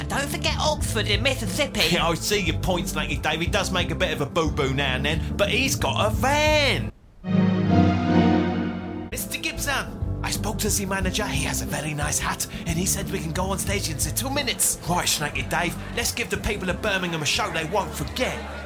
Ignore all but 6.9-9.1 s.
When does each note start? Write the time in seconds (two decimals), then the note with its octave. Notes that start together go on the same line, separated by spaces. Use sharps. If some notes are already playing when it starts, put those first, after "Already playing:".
7.22 G#2 D#3 F#3 D#5
7.63 F#2 F3 B3 D#4 F5
8.03 F#2 F3 A#3 D#4 F#5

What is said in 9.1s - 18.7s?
Mr. Gibson, I spoke to the manager. He has a very nice hat, and he said we can go on stage in the two minutes. Right, Snaky Dave, let's give the people of Birmingham a show they won't forget.